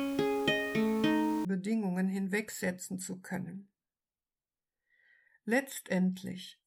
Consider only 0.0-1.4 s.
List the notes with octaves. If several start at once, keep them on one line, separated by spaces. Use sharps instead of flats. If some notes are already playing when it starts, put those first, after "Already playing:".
Already playing: C#4
G#4
D#5
A3
D#4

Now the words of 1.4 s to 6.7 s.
Bedingungen hinwegsetzen zu können. Letztendlich